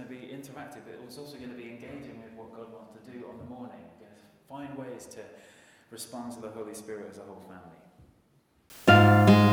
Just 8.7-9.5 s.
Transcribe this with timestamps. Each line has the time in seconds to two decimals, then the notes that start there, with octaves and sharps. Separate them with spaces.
8.87 G#2 F4 F5
9.27 G#3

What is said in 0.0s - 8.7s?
to be interactive. It's also going to be engaging with what God wants to do on the morning. Find ways to respond to the Holy Spirit as a whole family.